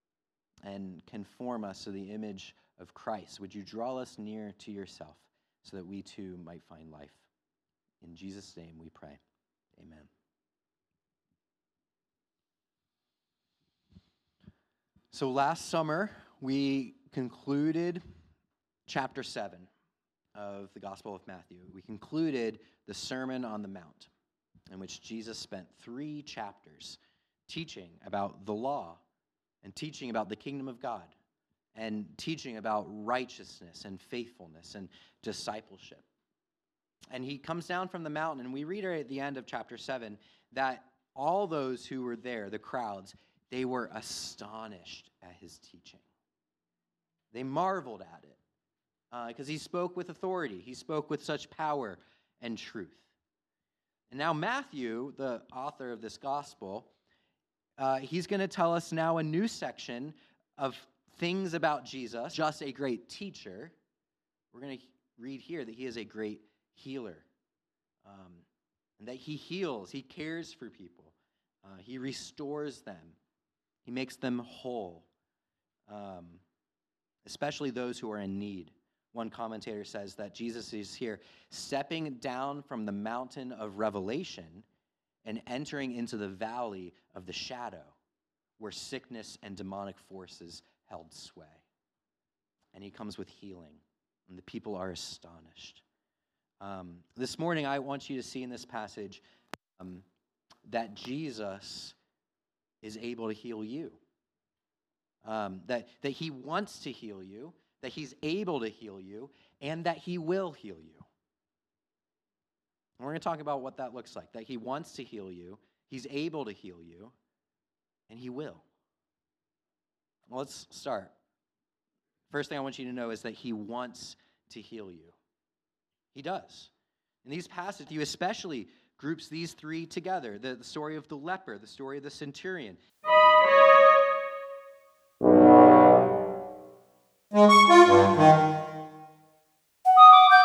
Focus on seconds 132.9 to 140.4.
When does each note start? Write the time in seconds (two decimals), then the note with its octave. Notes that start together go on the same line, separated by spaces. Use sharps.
133.05 D#5 B5
133.45 C#5 D#5
135.22 B1 G2
137.34 G#3
137.49 C#6
137.69 F4
137.86 G2
138.17 D#3
139.85 F#5
139.97 D#6
140.12 D6
140.31 F#5 G6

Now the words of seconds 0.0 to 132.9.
and conform us to the image of Christ. Would you draw us near to yourself so that we too might find life? In Jesus' name we pray. Amen. So last summer, we concluded chapter 7 of the Gospel of Matthew. We concluded the Sermon on the Mount, in which Jesus spent three chapters teaching about the law and teaching about the kingdom of God and teaching about righteousness and faithfulness and discipleship. And he comes down from the mountain, and we read at the end of chapter 7 that all those who were there, the crowds, they were astonished at his teaching. They marveled at it because uh, he spoke with authority, he spoke with such power and truth. And now, Matthew, the author of this gospel, uh, he's going to tell us now a new section of things about Jesus, just a great teacher, we're going to read here that he is a great healer. Um, and that he heals, he cares for people, uh, he restores them, he makes them whole, um, especially those who are in need. One commentator says that Jesus is here stepping down from the mountain of revelation and entering into the valley of the shadow where sickness and demonic forces held sway. And he comes with healing, and the people are astonished. Um, this morning, I want you to see in this passage um, that Jesus is able to heal you. Um, that, that he wants to heal you, that he's able to heal you, and that he will heal you. And we're going to talk about what that looks like that he wants to heal you, he's able to heal you, and he will. Well, let's start. First thing I want you to know is that he wants to heal you. He does. In these passages, he especially groups these three together the, the story of the leper, the story of the centurion,